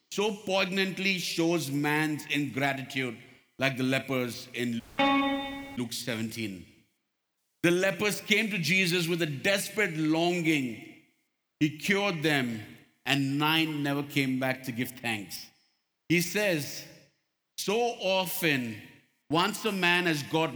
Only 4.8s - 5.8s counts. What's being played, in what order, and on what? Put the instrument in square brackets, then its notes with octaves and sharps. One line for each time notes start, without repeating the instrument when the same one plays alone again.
[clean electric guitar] C#4